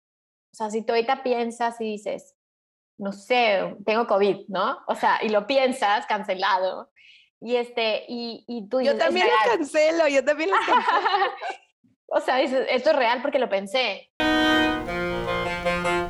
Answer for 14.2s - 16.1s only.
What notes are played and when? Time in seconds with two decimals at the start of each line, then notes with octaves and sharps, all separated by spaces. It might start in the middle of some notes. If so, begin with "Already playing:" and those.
Already playing: B3 D#4
14.30 A#2
14.49 A#2
14.69 A#2
14.88 F3
15.07 A#2
15.26 F3
15.46 F3
15.65 F3
15.84 F3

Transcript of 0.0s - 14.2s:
O sea, si tú ahorita piensas y dices, no sé, tengo COVID, ¿no? O sea, y lo piensas, cancelado. Y este, y, y tú Yo también lo cancelo, yo también lo cancelo. o sea, dices, esto es real porque lo pensé.